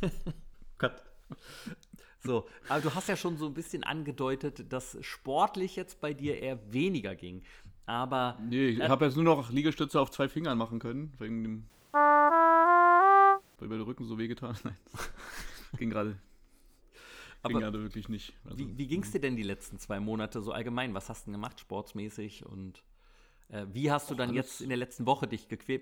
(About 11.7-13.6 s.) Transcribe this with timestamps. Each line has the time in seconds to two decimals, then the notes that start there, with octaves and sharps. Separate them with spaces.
11.94 D4
12.30 E4
12.65 F4
13.00 G4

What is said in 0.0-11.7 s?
Gott. So, aber du hast ja schon so ein bisschen angedeutet, dass sportlich jetzt bei dir eher weniger ging. Aber. Nee, ich äh, habe jetzt nur noch Liegestütze auf zwei Fingern machen können, wegen dem,